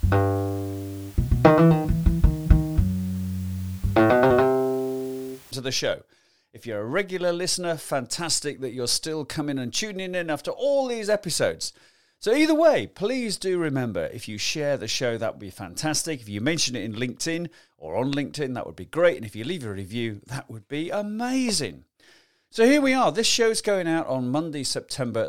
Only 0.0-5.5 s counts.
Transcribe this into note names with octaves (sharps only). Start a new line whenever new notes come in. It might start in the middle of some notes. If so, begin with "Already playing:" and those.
F#2
G2
B2
B2
D#3
E3
D#3
E3
E3
D#3
D#3
F#2
G2
A2
B2
C3
B2
C3